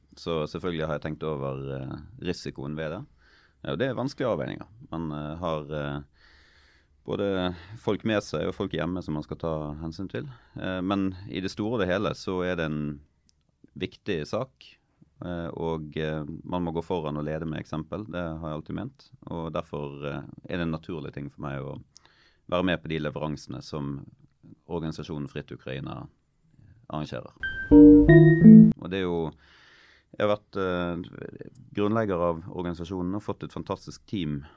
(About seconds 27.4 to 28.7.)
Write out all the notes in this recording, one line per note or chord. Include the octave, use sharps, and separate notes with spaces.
G6
G#1 D4 A#4
D#3 E4 F4 A#6
E3 A3